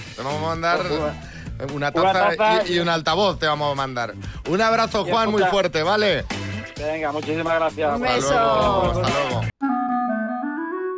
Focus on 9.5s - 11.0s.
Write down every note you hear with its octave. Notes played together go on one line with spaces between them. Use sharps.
C#4
B3
B3
A3
B3
D4
E4
F#4